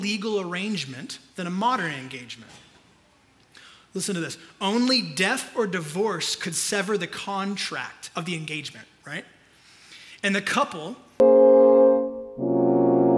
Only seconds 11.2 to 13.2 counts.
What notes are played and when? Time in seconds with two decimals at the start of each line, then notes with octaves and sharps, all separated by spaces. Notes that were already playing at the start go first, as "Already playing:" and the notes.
Already playing: A#3 C#4 G#4 C5
12.39 C3 F#3 A#3 C#4 F4